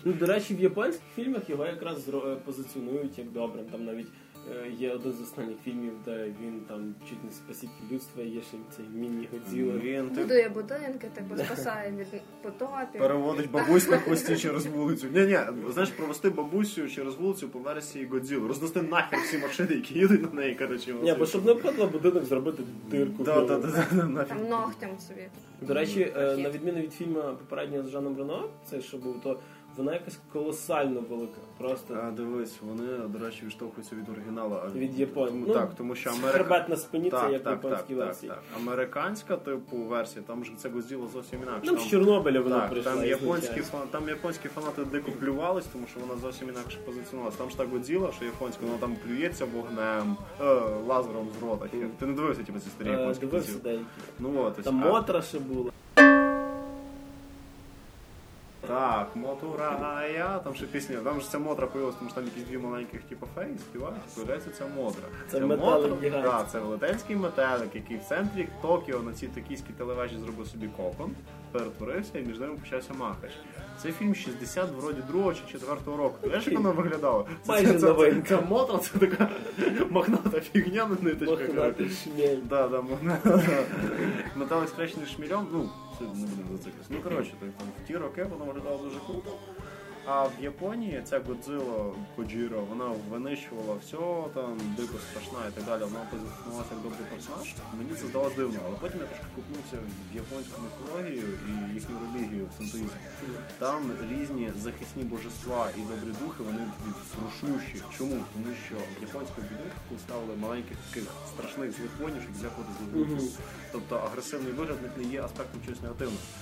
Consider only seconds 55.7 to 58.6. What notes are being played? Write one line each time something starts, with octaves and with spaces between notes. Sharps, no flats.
C#4 C5 D5